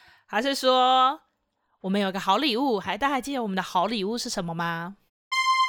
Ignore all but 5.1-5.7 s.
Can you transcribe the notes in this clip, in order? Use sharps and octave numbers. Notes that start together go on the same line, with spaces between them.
C6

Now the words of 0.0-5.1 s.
还是说我们有个好礼物？还大家还记得我们的好礼物是什么吗？